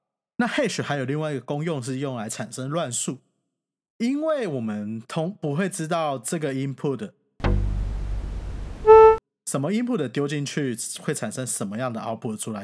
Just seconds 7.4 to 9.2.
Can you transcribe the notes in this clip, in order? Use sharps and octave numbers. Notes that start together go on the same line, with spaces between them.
G1
A4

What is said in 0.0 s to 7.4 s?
那 hash 还有另外一个功用是用来产生乱数，因为我们通不会知道这个 input